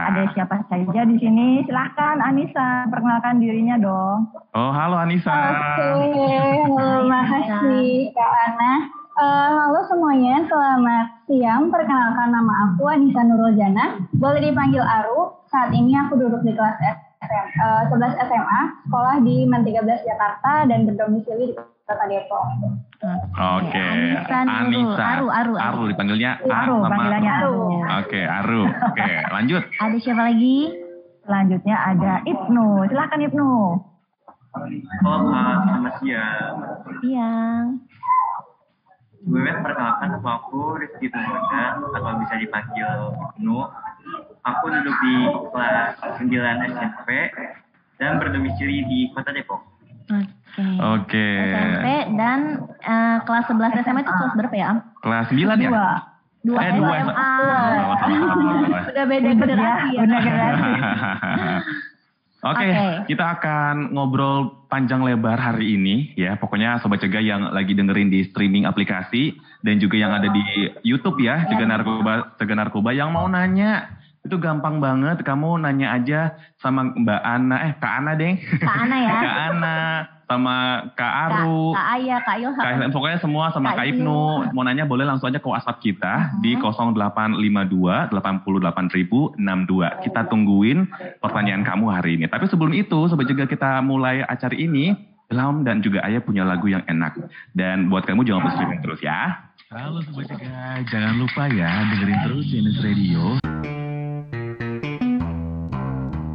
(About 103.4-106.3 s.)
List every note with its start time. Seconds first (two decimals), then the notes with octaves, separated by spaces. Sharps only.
103.44 D#2
103.63 D3
104.33 A#2
104.60 A#2
104.83 D3
105.01 B3
105.20 E2
105.72 C2
106.13 D#2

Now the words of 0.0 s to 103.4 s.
Ada siapa saja di sini? Silahkan Anissa, perkenalkan dirinya dong. Oh, halo Anissa. terima kasih Kak Ana. Eh, halo semuanya, selamat siang. Perkenalkan nama aku Anissa Nurul Jana. Boleh dipanggil Aru. Saat ini aku duduk di kelas SM, eh, 11 SMA, sekolah di Men 13 Jakarta dan berdomisili di Kota Depok. Oke, Anissa Nurul. Anissa. Aru, Aru, Aru. Aru dipanggilnya A Aru, sama panggilannya Aru. Oke, Aru. Oke, lanjut. Ada siapa lagi? Selanjutnya ada Ibnu. Silahkan Ibnu. Oh, selamat siang. Siang. Sebelumnya perkenalkan nama aku Rizky Tumaga atau bisa dipanggil Ibnu. Aku duduk di kelas 9 SMP dan berdomisili di Kota Depok. Oke. Oke. SMP dan eh, kelas 11 SMA itu kelas berapa ya Am? Kelas 9 ya? Dua. Eh, dua SMA. Udah beda generasi ya. Bener generasi. Oke, Oke. kita akan ngobrol panjang lebar hari ini ya. Pokoknya sobat cegah yang lagi dengerin di streaming aplikasi dan juga yang ada di YouTube ya, cegah narkoba, cegah narkoba yang mau nanya itu gampang banget. Kamu nanya aja sama Mbak Ana, eh Kak Ana deng. Kak Ana ya. Kak Ana sama Kak Kak, Aru. Kak Ayah, Kak Ilham. Kak Ilham, pokoknya semua sama Kak Kak Ibnu. Mau nanya boleh langsung aja ke WhatsApp kita di 0852 88062. Kita tungguin pertanyaan kamu hari ini. Tapi sebelum itu, juga kita mulai acara ini. Ilham dan juga Ayah punya lagu yang enak. Dan buat kamu jangan lupa streaming terus ya. Halo Sobat Cegah, jangan lupa ya dengerin terus CNS Radio